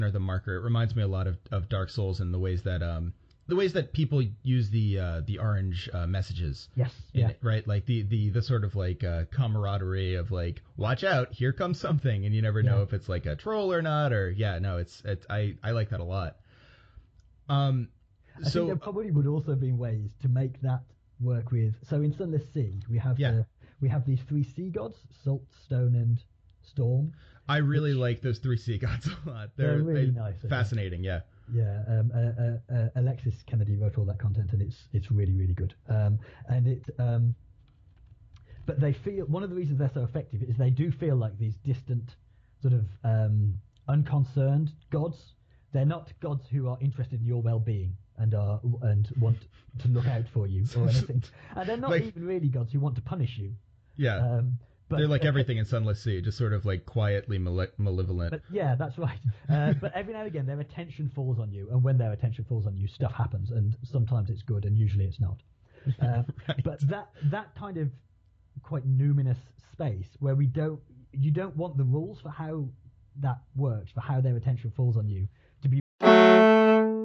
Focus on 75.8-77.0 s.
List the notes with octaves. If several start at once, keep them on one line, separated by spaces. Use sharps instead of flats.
F#3 A3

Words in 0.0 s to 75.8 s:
or the marker. It reminds me a lot of, of Dark Souls and the ways that um the ways that people use the uh, the orange uh, messages. Yes, yeah. it, right? Like the, the, the sort of like uh, camaraderie of like, watch out, here comes something, and you never know if it's like a troll or not, or yeah, no, it's it's I I like that a lot. Um, I so think there probably would also have been ways to make that work with. So in Sunless Sea, we have Yeah. the, we have these three sea gods: Salt, Stone, and Storm. I really like those three sea gods a lot. They're really they- nice, fascinating. Yeah. Yeah, um, uh, uh, uh, Alexis Kennedy wrote all that content, and it's it's really really good. Um, and it, um, but they feel one of the reasons they're so effective is they do feel like these distant, sort of um, unconcerned gods. They're not gods who are interested in your well-being and are and want to look out for you or anything. And they're not Like- even really gods who want to punish you. Yeah. But They're like everything in Sunless Sea, just sort of like quietly male- malevolent. But yeah, that's right. Uh, but every now and again, their attention falls on you, and when their attention falls on you, stuff happens, and sometimes it's good, and usually it's not. Uh, Right. But that that kind of quite numinous space where we don't, you don't want the rules for how that works, for how their attention falls on you, to be